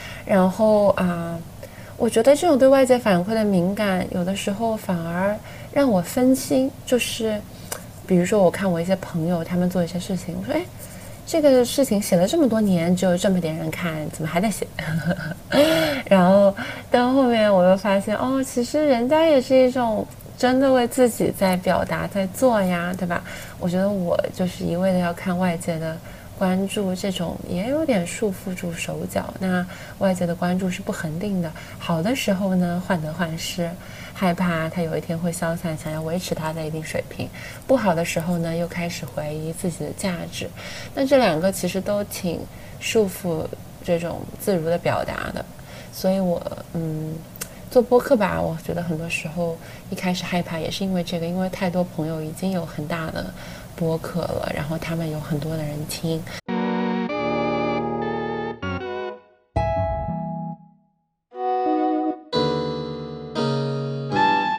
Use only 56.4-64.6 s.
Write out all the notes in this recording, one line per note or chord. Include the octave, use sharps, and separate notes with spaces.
F#3 A#3 D4 B4
D#2 A#2 D4 G#4 D5
A4
F#2 C4 C#4 F6
G#3 F#4 B4
C2 G#2 E3 E5 G#5
G2 F3 C#4
F#1 D2 C3
E3 G3 A#3
B3 F#4
D#4
D#2 D3 B4
C#3 A#3 D#4
G2 G#5 A5